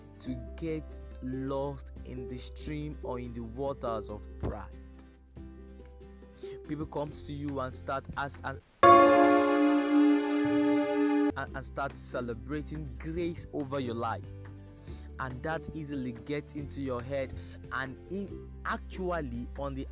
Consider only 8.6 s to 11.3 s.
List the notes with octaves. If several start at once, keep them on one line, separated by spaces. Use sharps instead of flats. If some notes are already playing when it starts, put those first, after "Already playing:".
D4 F4 G#4 C#5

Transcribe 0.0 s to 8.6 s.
to get lost in the stream or in the waters of pride. People come to you and start as and,